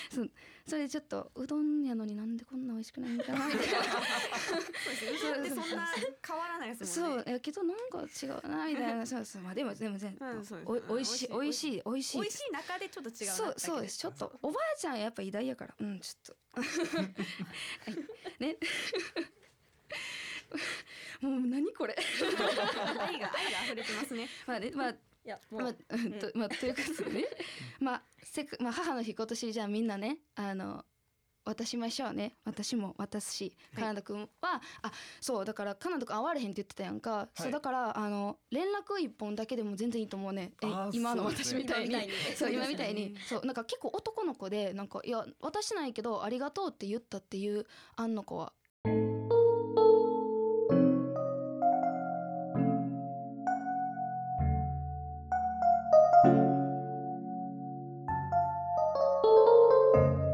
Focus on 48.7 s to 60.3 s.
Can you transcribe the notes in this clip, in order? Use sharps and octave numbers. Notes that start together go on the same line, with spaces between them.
A2 A3 C4 D#4 A4
A#4
A4
C3 F3 C4 D#4 C#5
D#5
F5
F#5
F5
C3 F3 A3 C#4
F#5
D#2 C#3 F#3 A3
F#5
F5
D#5
F5
C#3 F#3 A3 C#4 F4 F#5
F2 C#3 F#3 A5
F5
D#5
C#5
D#5
A4
C5
A#4
C5
F2 C#3 A3 C#4 D#5